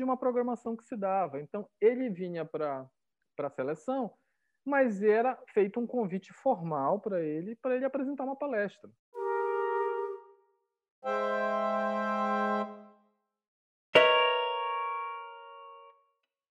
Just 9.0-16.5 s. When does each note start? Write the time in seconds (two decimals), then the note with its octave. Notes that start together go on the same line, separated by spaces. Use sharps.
9.16 G4 G#4 A#4
11.05 G#3 C5 E5 G5
13.95 A#4 B4 C#5 D#5 E5